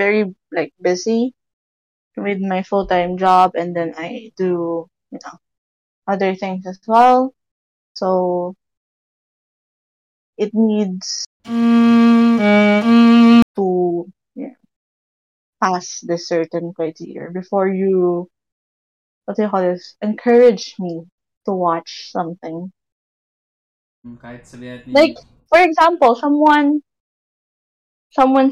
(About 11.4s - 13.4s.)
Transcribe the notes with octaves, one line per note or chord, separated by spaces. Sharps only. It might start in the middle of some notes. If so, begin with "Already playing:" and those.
A#3
G#3
A#3